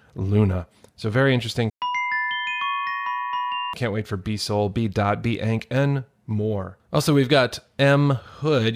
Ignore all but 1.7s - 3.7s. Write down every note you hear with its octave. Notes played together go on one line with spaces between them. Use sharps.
B5
C7
A6
G7
D#7
C#6
A#6
B5
B5
F7